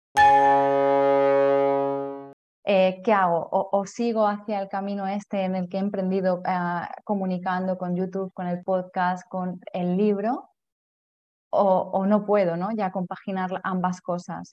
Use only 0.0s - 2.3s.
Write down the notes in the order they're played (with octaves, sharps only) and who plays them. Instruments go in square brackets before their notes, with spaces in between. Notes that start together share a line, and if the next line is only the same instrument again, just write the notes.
[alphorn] C#3 [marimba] G#5 A6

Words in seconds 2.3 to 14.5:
Eh, ¿qué hago? O, sigo hacia el camino este en el que he emprendido ah, comunicando con YouTube, con el podcast, con el libro, o, no puedo, ¿no? Ya compaginar ambas cosas.